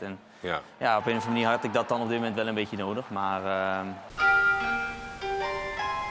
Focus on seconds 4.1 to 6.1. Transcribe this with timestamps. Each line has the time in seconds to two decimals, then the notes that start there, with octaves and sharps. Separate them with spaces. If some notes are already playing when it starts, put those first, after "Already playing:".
4.17 G4 A#4 D#6 F6
4.60 A#3 G5
5.21 G4
5.40 D5 A#5 C6
5.77 E5 G#5 C6